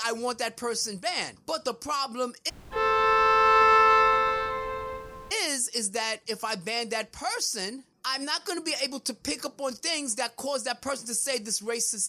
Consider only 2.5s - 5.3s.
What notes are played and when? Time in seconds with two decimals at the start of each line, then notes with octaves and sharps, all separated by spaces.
2.74 A4 C5